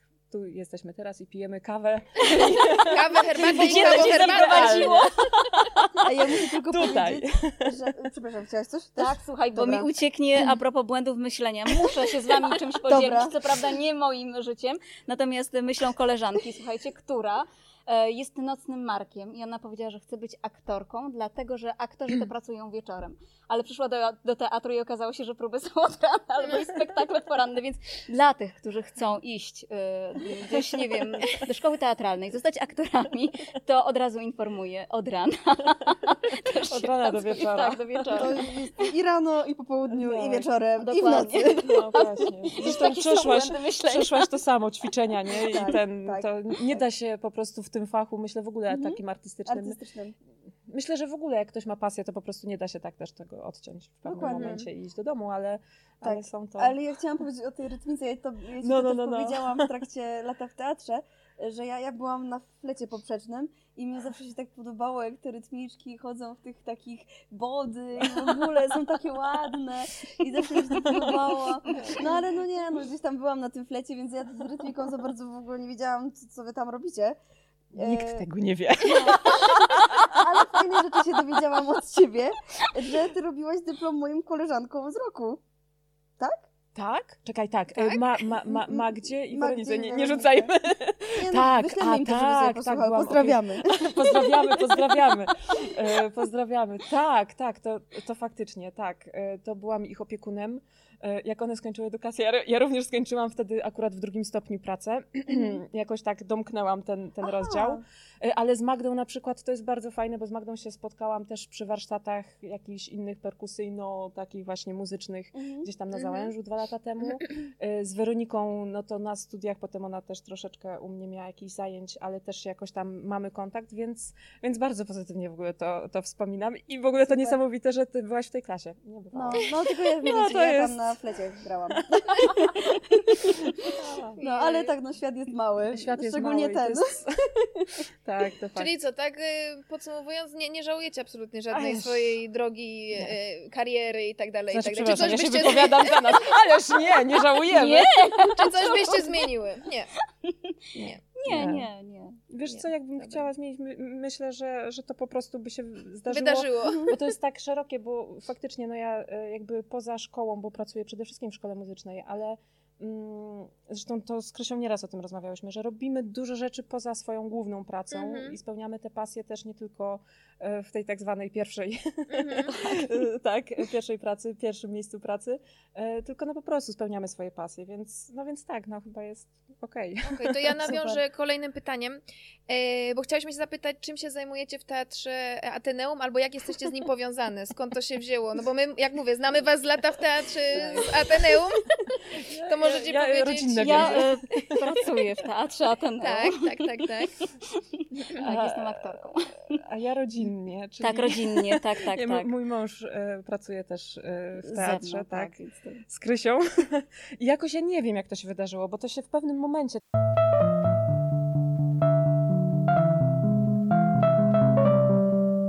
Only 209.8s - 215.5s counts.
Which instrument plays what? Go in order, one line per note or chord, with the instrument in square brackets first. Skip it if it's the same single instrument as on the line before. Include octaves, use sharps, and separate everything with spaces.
[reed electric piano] A2 E5
A2 E5
D5
F3 D#5
A2 E5
D3
D3
D3
D3
D3 E5
D3
F#3
D3
F5
E3 E5
C3
G#3
G#3
E3 F5
C3
E5
G#3
E5
C3
C#5
G3 D5
G3
G3